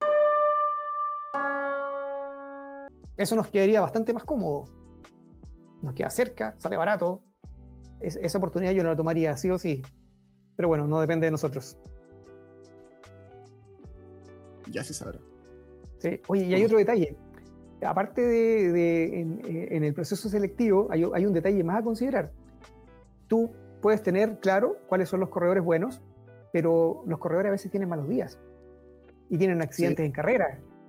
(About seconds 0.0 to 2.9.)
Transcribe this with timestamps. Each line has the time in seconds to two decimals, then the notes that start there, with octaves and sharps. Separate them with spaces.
0.01 D5
1.34 C#4